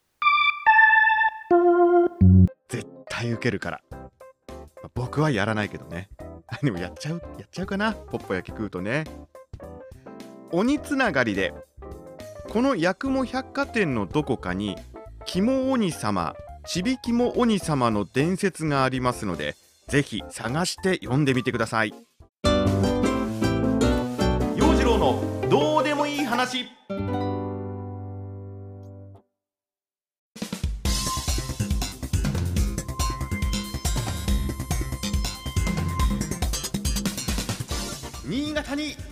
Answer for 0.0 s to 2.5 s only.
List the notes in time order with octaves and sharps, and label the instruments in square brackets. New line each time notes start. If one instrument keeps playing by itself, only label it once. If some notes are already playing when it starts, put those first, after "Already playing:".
[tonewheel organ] D6
A5
F4
F#2